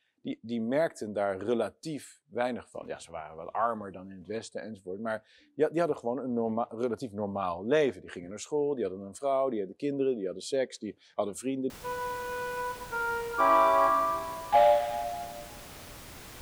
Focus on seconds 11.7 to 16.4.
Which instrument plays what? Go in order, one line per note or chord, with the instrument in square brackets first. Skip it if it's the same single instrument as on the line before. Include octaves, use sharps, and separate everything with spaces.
[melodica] B4
A#4
C#4 E4 G4 D6
[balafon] D5 F5 G#5